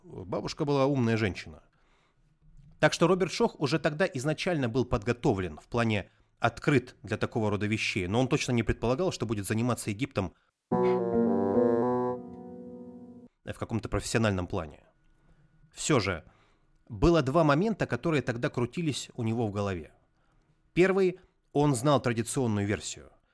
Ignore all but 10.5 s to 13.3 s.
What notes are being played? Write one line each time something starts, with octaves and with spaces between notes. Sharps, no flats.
B2 F#3
A#2
A#3
G2
A#2 B3
B2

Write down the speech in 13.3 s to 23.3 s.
в каком-то профессиональном плане. Все же, было два момента, которые тогда крутились у него в голове. Первый– он знал традиционную версию.